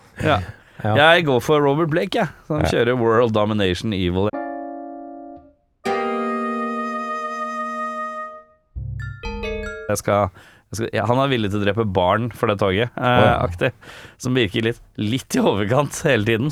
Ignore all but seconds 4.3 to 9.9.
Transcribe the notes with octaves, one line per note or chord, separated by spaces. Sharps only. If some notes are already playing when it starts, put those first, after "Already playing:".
C#4 E4 D5 F5
A#3 B3 G4 D#5
C2 G#2 C3
F6 A6
D1 G1 G#3 A#4 A5
A4 D#5 C#7
F6 G#6